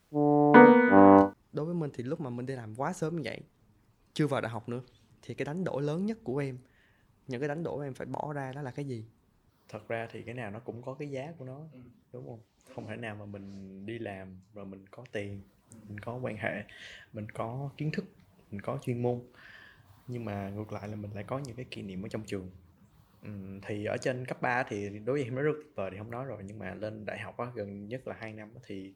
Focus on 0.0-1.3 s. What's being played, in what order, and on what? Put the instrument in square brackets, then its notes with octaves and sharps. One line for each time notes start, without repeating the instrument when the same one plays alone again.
[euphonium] D3
[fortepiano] A#3 B3
[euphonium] G2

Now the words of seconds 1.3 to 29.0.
đối với mình thì lúc mà mình đi làm quá sớm như vậy, chưa vào đại học nữa, thì cái đánh đổi lớn nhất của em những cái đánh đổi em phải bỏ ra đó là cái gì? Thật ra thì cái nào nó cũng có cái giá của nó ừ. đúng không? Không thể nào mà mình đi làm rồi mình có tiền mình có quan hệ mình có kiến thức mình có chuyên môn. Nhưng mà ngược lại là mình lại có những cái kỷ niệm ở trong trường. Thì ở trên cấp 3 thì đối với em nó rất tuyệt vời thì không nói rồi nhưng mà lên đại học á, gần nhất là hai năm á, thì